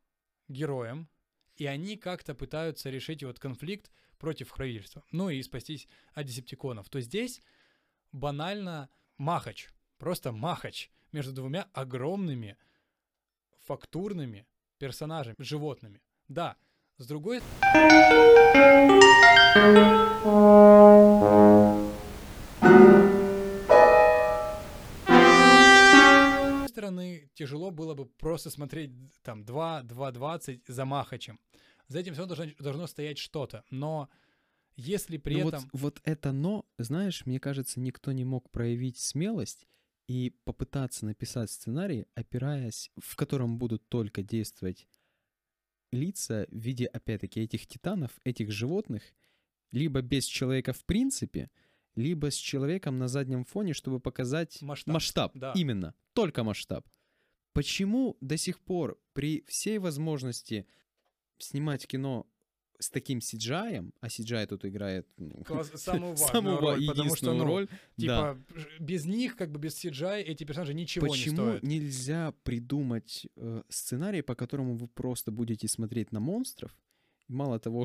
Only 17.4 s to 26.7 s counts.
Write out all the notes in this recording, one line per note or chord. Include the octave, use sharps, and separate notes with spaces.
G5
D#4
F#5
A#4
G5
C#4
G4
A#5
F5
G6
G#3
A4
G#3
G#2
D#2 G#2 F3 F#3 F#4 F#6
G3
A4 B4 D5 D#5 G#5
F3 B3 C4 G4
C#4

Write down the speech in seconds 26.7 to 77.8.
стороны, тяжело было бы просто смотреть там 2, 2.20 за Махачем. За этим все должно, должно стоять что-то. Но если при но этом... Вот, вот это «но», знаешь, мне кажется, никто не мог проявить смелость и попытаться написать сценарий, опираясь, в котором будут только действовать лица в виде, опять-таки, этих титанов, этих животных, либо без человека в принципе— либо с человеком на заднем фоне, чтобы показать масштаб. масштаб. Да. Именно, только масштаб. Почему до сих пор при всей возможности снимать кино с таким CGI, а CGI тут играет ну, самую важную самую роль, потому что, ну, роль, типа, да. без них, как бы без CGI, эти персонажи ничего Почему не стоят. Почему нельзя придумать э, сценарий, по которому вы просто будете смотреть на монстров, мало того,